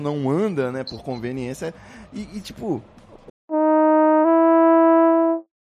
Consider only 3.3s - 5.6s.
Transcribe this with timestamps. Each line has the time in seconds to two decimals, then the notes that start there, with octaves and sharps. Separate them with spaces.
3.52 D#4
4.25 E4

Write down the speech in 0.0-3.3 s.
não anda, né, por conveniência. E, e, tipo, o